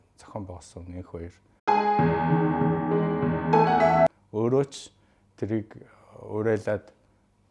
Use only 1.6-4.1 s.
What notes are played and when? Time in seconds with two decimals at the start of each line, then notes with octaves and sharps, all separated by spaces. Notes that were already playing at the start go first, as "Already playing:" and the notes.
1.67 G#3 G#4 G#5
1.99 E2
2.30 D#3
2.61 E2
2.91 G#3
3.22 E2
3.53 A3 G#5
3.67 F#5
3.80 E5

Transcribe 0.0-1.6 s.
зохион байгуулсан нэг хоёр.